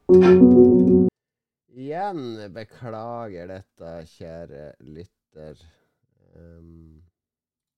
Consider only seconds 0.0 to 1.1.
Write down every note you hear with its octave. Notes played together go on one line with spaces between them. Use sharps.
F#3
F#3
B3
F#4
F#3
F#3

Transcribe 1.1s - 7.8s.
Igjen, beklager dette, kjære lytter. Um,